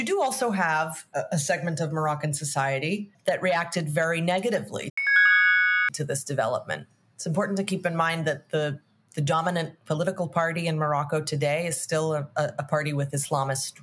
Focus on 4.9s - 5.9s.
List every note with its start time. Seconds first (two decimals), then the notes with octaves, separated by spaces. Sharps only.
4.97 C#7
5.07 G#6
5.16 F#6
5.25 D#6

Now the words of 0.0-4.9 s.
do also have a, a segment of Moroccan society that reacted very negatively